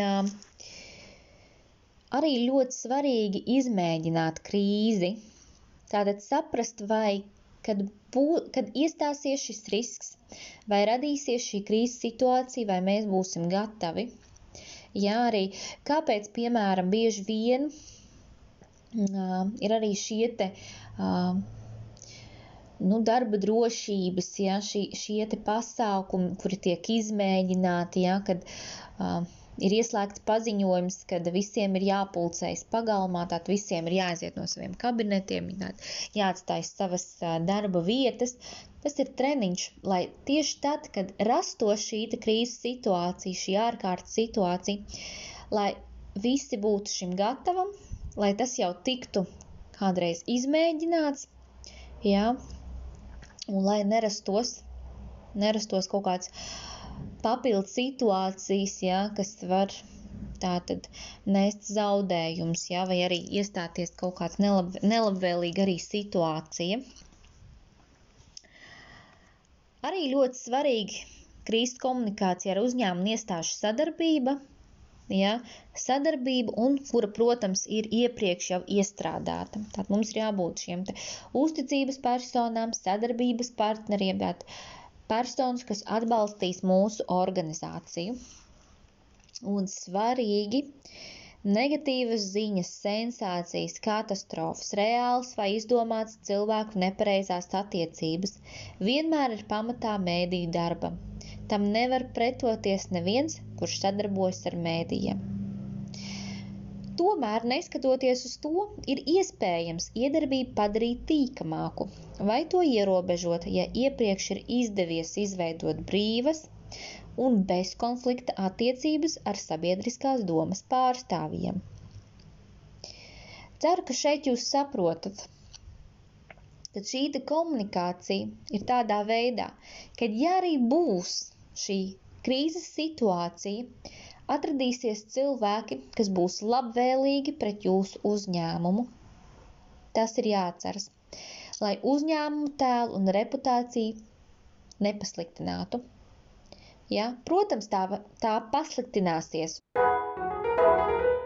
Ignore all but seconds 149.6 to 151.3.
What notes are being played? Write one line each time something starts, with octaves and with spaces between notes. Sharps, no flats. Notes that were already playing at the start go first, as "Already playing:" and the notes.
G#4 B4 F#5 B5
F#4
G#4
A#4
G#4 B4 E5 B5
F#4
G#4
A#4
B4